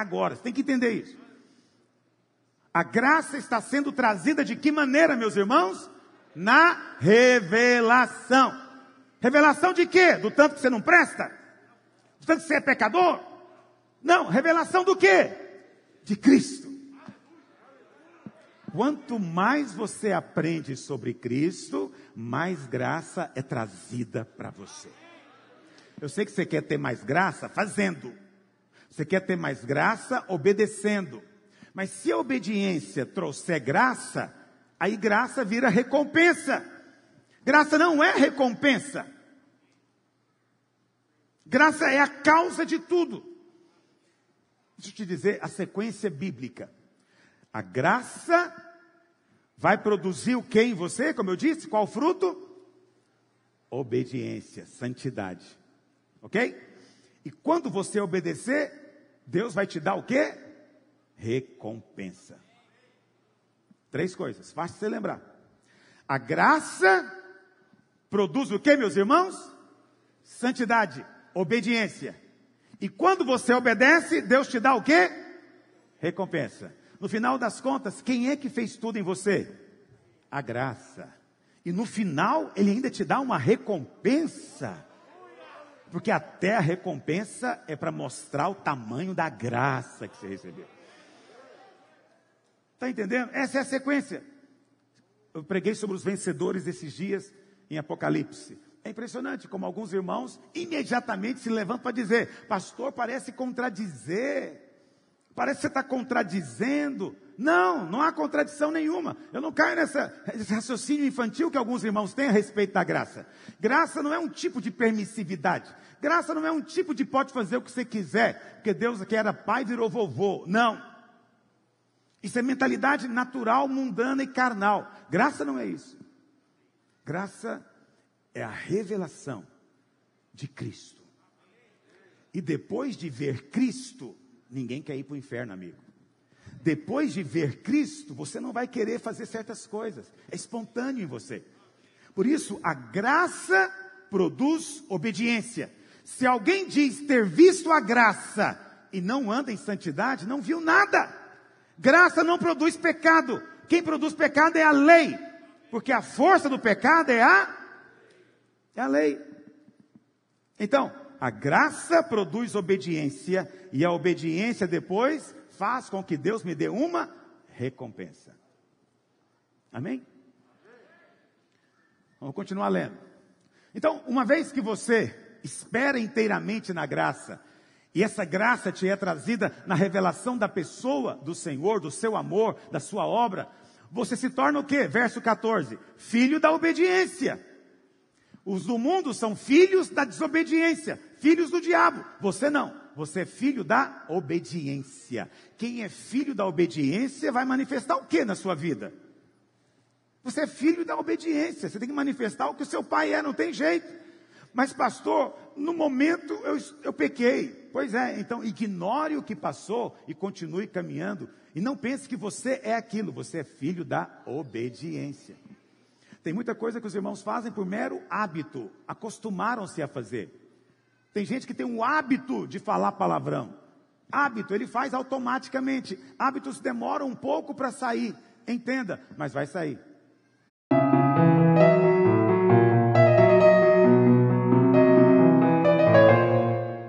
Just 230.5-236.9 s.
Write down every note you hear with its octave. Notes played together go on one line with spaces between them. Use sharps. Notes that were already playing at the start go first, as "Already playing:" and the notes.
C#3 E5
C#3
E3
E3
D#5
F#3 E5
F#3
A2
F#3
A#2
A#2
A#2 E5
D#5
F#3 E5
D#5
F#3 D#5
F#3
B2
B2
F#3
C3
F#3 D#5
C3
E3
E3
E3 D5
D#5
A2
C#5
A#2 C5